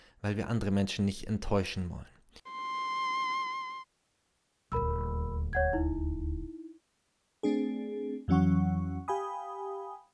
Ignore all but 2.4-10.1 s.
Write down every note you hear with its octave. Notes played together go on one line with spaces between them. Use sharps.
C6
D#1 D2 A#4 B5 E6
C#5 F#5 G#6
D#4 E4
A3 C4 D4 G#4
F2 E3 F#3 C#4 F#5 C#6
G4 F5 G5 G#5 B5 D#6